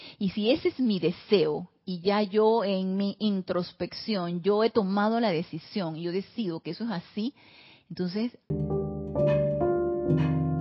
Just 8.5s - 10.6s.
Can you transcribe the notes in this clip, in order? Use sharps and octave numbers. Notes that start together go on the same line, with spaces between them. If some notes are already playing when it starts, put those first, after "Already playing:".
Already playing: D#2 D3 G#3 G4
G4
D2 D3 G3 D5
F4
F2 C3 D#3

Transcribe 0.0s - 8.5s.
Y si ese es mi deseo y ya yo en mi introspección, yo he tomado la decisión y yo decido que eso es así, entonces